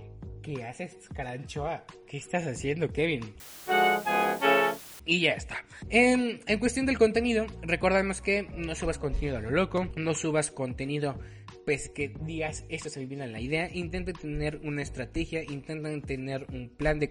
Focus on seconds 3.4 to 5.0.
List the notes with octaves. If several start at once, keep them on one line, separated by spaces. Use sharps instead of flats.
D3 F3 G#3 F#4 F#5
F#2 F3 G#3 B3 G#4 G#5
C#3 F3 A3 C#4 A4 A5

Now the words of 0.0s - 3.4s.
¿Qué haces, Caranchoa? ¿Qué estás haciendo, Kevin?